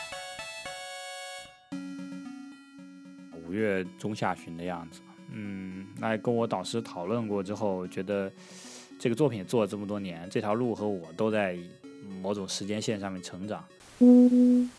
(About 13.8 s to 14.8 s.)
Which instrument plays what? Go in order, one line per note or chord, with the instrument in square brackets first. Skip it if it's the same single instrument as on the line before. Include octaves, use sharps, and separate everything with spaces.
[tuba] B3
B3